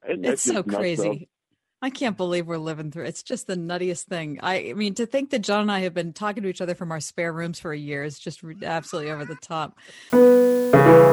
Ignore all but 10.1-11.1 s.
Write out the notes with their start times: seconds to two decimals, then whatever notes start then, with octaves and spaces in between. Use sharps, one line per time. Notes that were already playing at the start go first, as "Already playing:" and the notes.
10.13 B3
10.73 C#3
10.86 E3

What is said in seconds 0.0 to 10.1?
It's so just nuts, crazy. I can't believe we're living through. It's just the nuttiest thing. I, I mean, to think that John and I have been talking to each other from our spare rooms for a year is just absolutely over the top.